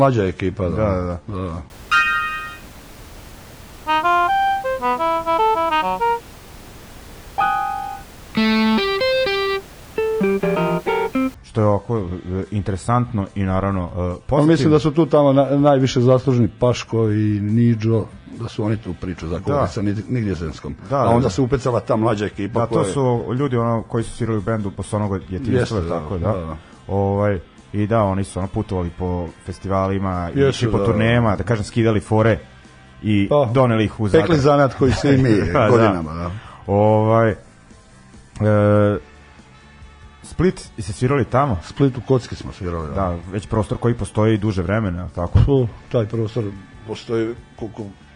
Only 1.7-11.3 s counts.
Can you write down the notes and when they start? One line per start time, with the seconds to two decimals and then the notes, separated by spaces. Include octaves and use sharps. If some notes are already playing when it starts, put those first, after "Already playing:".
1.92 D#6 F6 G6 A#6
3.87 D#4
4.04 F4
4.28 G5
4.64 C5
4.81 B3
5.00 E4
5.26 E4
5.39 A4
5.56 E4
5.71 D#4
5.83 F#3
6.00 A#4
7.38 G5 G#5 D#6 F#6
8.37 A3
8.78 G4
9.01 C5
9.26 G4
9.98 A4
10.21 G3 G4
10.43 F3 G4 G#4 D5
10.56 E3 F3 G4 A#4 D#5
10.86 F#3 G4 A4 A#4
11.15 C4